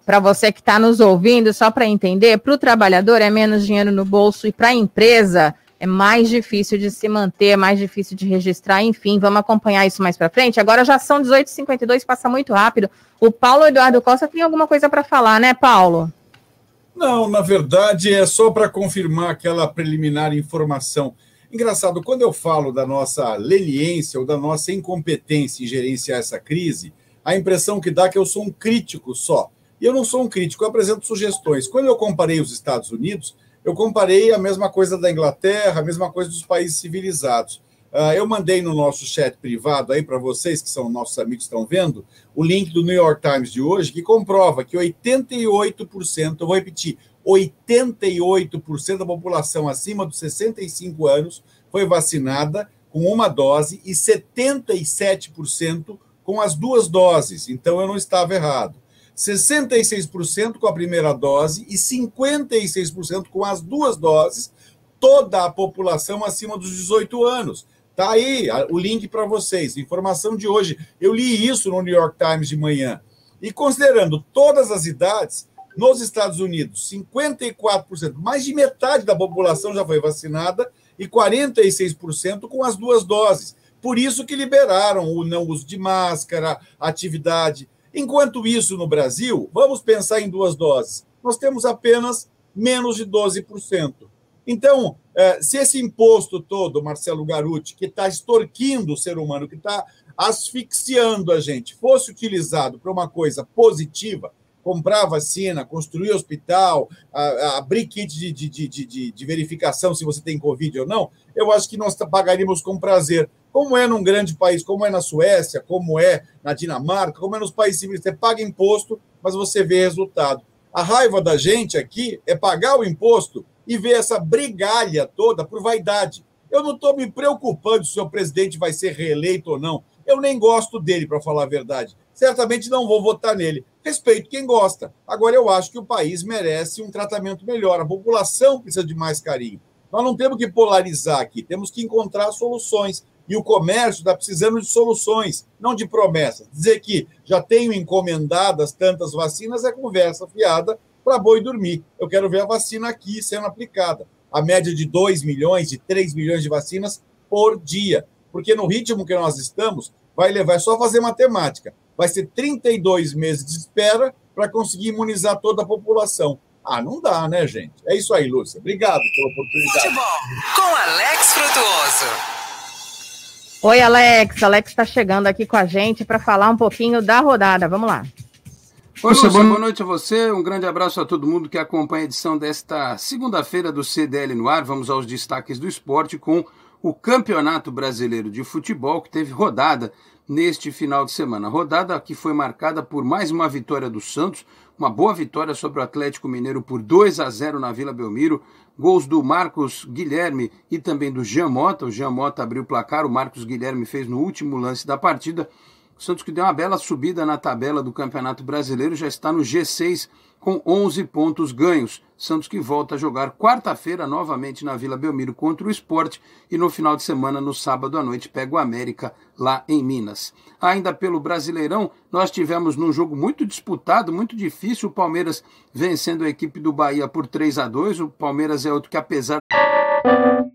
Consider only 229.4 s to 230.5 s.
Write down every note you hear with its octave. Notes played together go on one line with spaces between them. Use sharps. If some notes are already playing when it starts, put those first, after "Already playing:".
C#5 D5 A5 A#5 B6
B3 C4 D5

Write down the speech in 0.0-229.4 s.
Para você que está nos ouvindo, só para entender, para o trabalhador é menos dinheiro no bolso e para a empresa é mais difícil de se manter, é mais difícil de registrar, enfim, vamos acompanhar isso mais para frente. Agora já são 18h52, passa muito rápido. O Paulo Eduardo Costa tem alguma coisa para falar, né, Paulo? Não, na verdade é só para confirmar aquela preliminar informação Engraçado, quando eu falo da nossa leniência ou da nossa incompetência em gerenciar essa crise, a impressão que dá é que eu sou um crítico só. E eu não sou um crítico, eu apresento sugestões. Quando eu comparei os Estados Unidos, eu comparei a mesma coisa da Inglaterra, a mesma coisa dos países civilizados. Uh, eu mandei no nosso chat privado aí para vocês, que são nossos amigos estão vendo, o link do New York Times de hoje, que comprova que 88%, eu vou repetir, 88% da população acima dos 65 anos foi vacinada com uma dose e 77% com as duas doses. Então eu não estava errado. 66% com a primeira dose e 56% com as duas doses, toda a população acima dos 18 anos. Tá aí o link para vocês, informação de hoje. Eu li isso no New York Times de manhã. E considerando todas as idades, nos Estados Unidos, 54%, mais de metade da população já foi vacinada e 46% com as duas doses. Por isso que liberaram o não uso de máscara, atividade. Enquanto isso, no Brasil, vamos pensar em duas doses. Nós temos apenas menos de 12%. Então, eh, se esse imposto todo, Marcelo Garuti, que está extorquindo o ser humano, que está asfixiando a gente, fosse utilizado para uma coisa positiva, comprar vacina, construir hospital, abrir kit de, de, de, de, verificação se você tem Covid ou não, eu acho que nós pagaríamos com prazer. Como é num grande país, como é na Suécia, como é na Dinamarca, como é nos países civis, você paga imposto, mas você vê resultado. A raiva da gente aqui é pagar o imposto e ver essa brigalha toda por vaidade. Eu não estou me preocupando se o presidente vai ser reeleito ou não. Eu nem gosto dele, para falar a verdade. Certamente não vou votar nele. Respeito quem gosta. Agora, eu acho que o país merece um tratamento melhor. A população precisa de mais carinho. Nós não temos que polarizar aqui, temos que encontrar soluções. E o comércio está precisando de soluções, não de promessas. Dizer que já tenho encomendadas tantas vacinas é conversa fiada para boi dormir. Eu quero ver a vacina aqui sendo aplicada. A média de 2 milhões, de 3 milhões de vacinas por dia porque no ritmo que nós estamos, vai levar, é só fazer matemática, vai ser 32 meses de espera para conseguir imunizar toda a população. Ah, não dá, né, gente? É isso aí, Lúcia. Obrigado pela oportunidade. Futebol com Alex Frutuoso. Oi, Alex. Alex está chegando aqui com a gente para falar um pouquinho da rodada. Vamos lá. Oi, Lúcia, boa noite a você. Um grande abraço a todo mundo que acompanha a edição desta segunda-feira do CDL no ar. Vamos aos destaques do esporte com o Campeonato Brasileiro de Futebol, que teve rodada neste final de semana. Rodada que foi marcada por mais uma vitória do Santos, uma boa vitória sobre o Atlético Mineiro por 2 a 0 na Vila Belmiro. Gols do Marcos Guilherme e também do Jean Mota. O Jean Mota abriu o placar, o Marcos Guilherme fez no último lance da partida. O Santos que deu uma bela subida na tabela do Campeonato Brasileiro já está no G6 com 11 pontos ganhos. Santos que volta a jogar quarta-feira novamente na Vila Belmiro contra o Esporte e no final de semana, no sábado à noite, pega o América lá em Minas. Ainda pelo Brasileirão, nós tivemos num jogo muito disputado, muito difícil, o Palmeiras vencendo a equipe do Bahia por 3 a 2 O Palmeiras é outro que, apesar